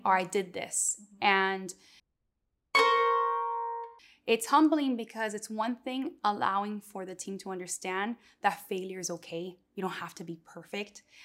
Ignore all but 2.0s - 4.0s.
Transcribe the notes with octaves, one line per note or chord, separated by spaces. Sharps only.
A#4 C5 C#6